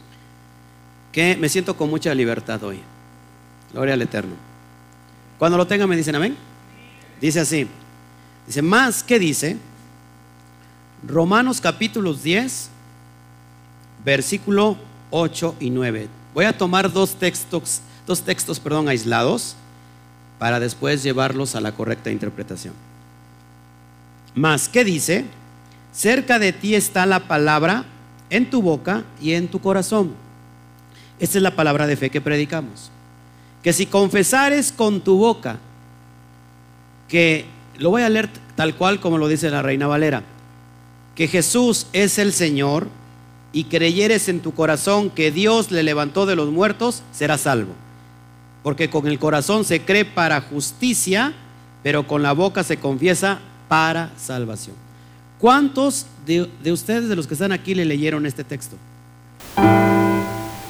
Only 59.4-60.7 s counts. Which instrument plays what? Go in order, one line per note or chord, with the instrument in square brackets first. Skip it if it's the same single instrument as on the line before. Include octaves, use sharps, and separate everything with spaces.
[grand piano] A2 G3 G5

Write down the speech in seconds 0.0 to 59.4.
Que me siento con mucha libertad hoy. Gloria al Eterno. Cuando lo tengan me dicen amén. Dice así. Dice, más, ¿qué dice? Romanos capítulos 10, versículo 8 y 9. Voy a tomar dos textos, dos textos perdón, aislados para después llevarlos a la correcta interpretación. Más, ¿qué dice? Cerca de ti está la palabra en tu boca y en tu corazón. Esta es la palabra de fe que predicamos. Que si confesares con tu boca, que lo voy a leer tal cual como lo dice la reina Valera, que Jesús es el Señor y creyeres en tu corazón que Dios le levantó de los muertos, serás salvo. Porque con el corazón se cree para justicia, pero con la boca se confiesa para salvación. ¿Cuántos de, ustedes, de los que están aquí, le leyeron este texto?